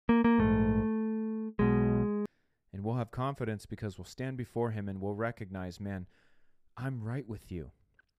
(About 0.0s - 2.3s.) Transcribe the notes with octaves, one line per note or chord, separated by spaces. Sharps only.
A#3
A#3
A#1 G#2 A3
B1 B2 G#3